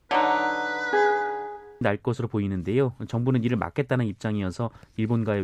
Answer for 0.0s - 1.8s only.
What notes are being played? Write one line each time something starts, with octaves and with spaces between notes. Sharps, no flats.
D3 F#3 D#4 B4
G#4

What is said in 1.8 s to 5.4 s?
날 것으로 보이는데요. 정부는 이를 막겠다는 입장이어서 일본과의